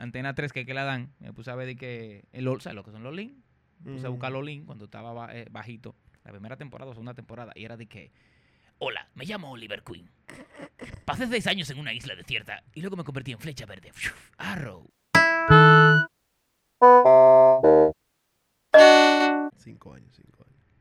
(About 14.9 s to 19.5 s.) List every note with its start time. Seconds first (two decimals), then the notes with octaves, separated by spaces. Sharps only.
15.15 E4
15.50 D#3 A4 F#6
16.82 B3
17.05 C3
17.63 D#2
18.74 D4 F#4 D#5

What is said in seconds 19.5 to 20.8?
Cinco años, cinco años.